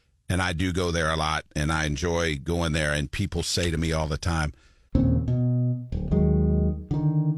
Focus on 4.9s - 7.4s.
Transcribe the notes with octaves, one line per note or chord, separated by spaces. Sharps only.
D#2 A#2 C#3 C4
B2
D1
D#2 D#3 F#3 G#3
D3 D#3